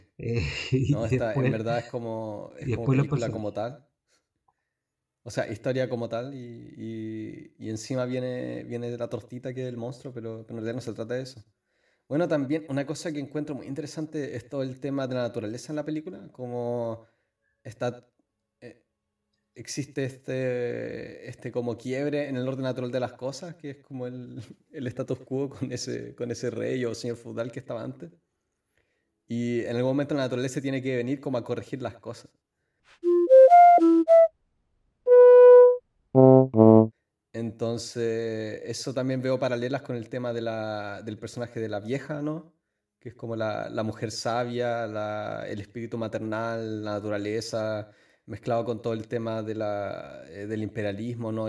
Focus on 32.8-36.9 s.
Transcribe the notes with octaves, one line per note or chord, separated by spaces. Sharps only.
F4
C5
F5
E4
E5
B4
C3
A2